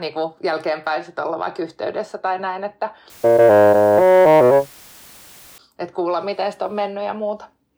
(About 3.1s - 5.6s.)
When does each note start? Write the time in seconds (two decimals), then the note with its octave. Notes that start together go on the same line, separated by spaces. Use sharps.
3.24 A#2
3.38 A#2
3.50 G#2
3.74 G#2
3.99 F#3
4.26 D#3
4.41 B2
4.51 C#3